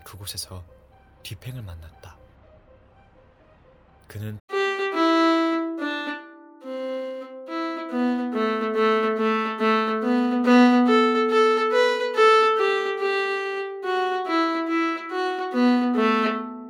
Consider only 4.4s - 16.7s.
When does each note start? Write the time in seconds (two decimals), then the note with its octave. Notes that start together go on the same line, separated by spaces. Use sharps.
4.51 G4
4.94 E4
5.79 D4
6.63 C4
7.48 E4
7.90 B3
8.33 A3
8.75 A3
9.17 A3
9.59 A3
10.03 B3
10.44 B3
10.87 A4
11.29 A4
11.72 B4
12.15 A4
12.57 G4
12.99 G4
13.84 F#4
14.27 E4
14.68 E4
15.11 F#4
15.53 B3
15.95 A3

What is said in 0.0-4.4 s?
그곳에서 뒤팽을 만났다. 그는